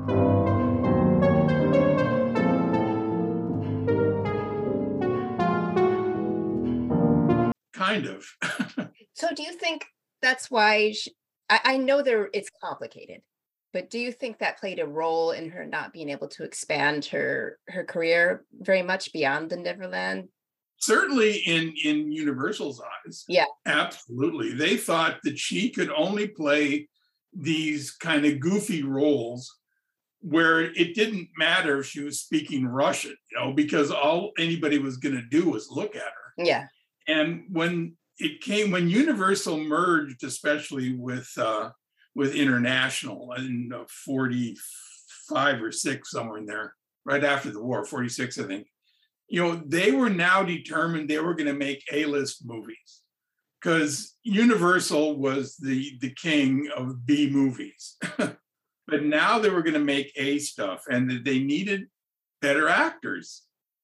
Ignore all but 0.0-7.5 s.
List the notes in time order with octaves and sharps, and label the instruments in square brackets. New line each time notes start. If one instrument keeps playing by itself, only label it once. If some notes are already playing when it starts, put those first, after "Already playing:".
Already playing: [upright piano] G#1
[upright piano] G2 E3 G3 C4 [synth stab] B4
[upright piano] E1 [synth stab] C5
[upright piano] D#2 D#3 F#3 [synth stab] C5
[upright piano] D#2 [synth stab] C#5
[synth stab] C5
[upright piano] D3 G3 C4 D#4
[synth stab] C#5
[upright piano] A#2 [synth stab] C5
[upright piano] F3 G#3 C4 E4 [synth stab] A4
[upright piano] A2 [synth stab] A4
[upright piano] F3 A#3
G#1
[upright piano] G#2 D#3 G3 [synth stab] A#4
[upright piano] D2 [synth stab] G#4
[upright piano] D3 G3 C4
[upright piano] A#2 [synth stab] F#4
[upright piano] F3 G#3 [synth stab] F4
[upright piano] A2 [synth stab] F#4
[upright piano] E3 G#3
E1
D#2 D3 F3 A#3
[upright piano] A#2 [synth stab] F4